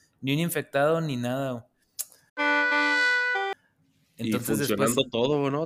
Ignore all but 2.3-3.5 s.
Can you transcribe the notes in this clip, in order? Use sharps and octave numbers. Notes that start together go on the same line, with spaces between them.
D4 B4
D4
G4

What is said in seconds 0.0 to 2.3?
ni un infectado ni nada.